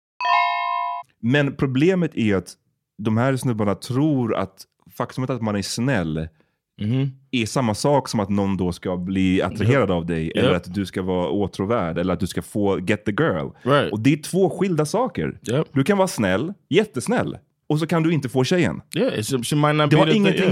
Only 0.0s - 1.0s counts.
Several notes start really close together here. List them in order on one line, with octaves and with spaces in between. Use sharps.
B5 F5 C6 G#5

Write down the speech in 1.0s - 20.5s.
Men problemet är ju att de här snubbarna tror att faktumet att man är snäll är samma sak som att någon då ska bli attraherad av dig. Yep. Eller att du ska vara åtråvärd. Eller att du ska få get the girl. Right. Och det är två skilda saker. Du kan vara snäll, jättesnäll. Och så kan du inte få tjejen. Yeah, she, she Det har thing, ingenting yeah.